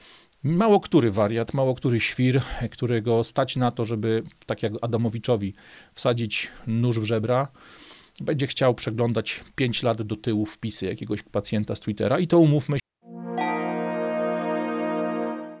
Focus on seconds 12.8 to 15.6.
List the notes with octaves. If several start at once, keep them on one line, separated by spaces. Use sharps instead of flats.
F3 A#3
D#4 F#5 A5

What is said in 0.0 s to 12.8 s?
Mało który wariat, mało który świr, którego stać na to, żeby, tak jak Adamowiczowi, wsadzić nóż w żebra, będzie chciał przeglądać 5 lat do tyłu wpisy jakiegoś pacjenta z Twittera i to umówmy